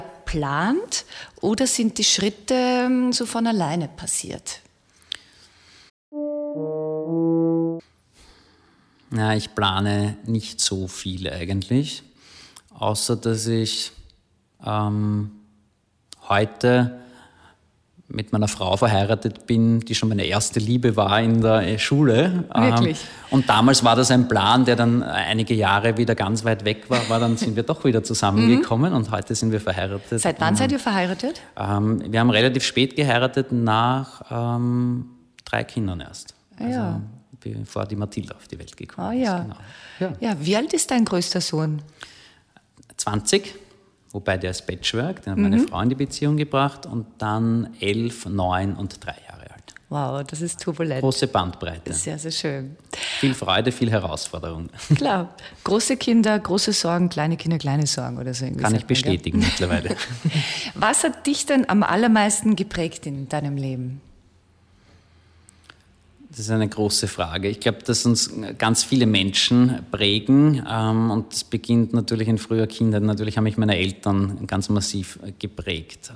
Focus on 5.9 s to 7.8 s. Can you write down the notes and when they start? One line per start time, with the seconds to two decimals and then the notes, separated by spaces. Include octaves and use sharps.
6.13 D4
6.55 D#3
7.05 E3